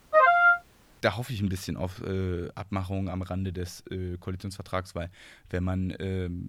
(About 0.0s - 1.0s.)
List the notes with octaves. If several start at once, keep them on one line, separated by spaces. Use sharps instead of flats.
D#5
C5
F5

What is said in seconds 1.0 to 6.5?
da hoffe ich ein bisschen auf äh, Abmachungen am Rande des äh, Koalitionsvertrags, weil wenn man äh,